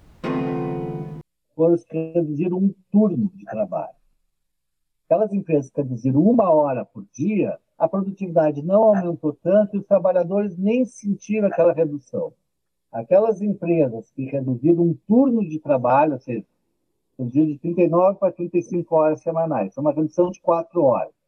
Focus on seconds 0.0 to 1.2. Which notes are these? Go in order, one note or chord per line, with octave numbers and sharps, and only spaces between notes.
C#2 D#3 F3 A3 B3 C4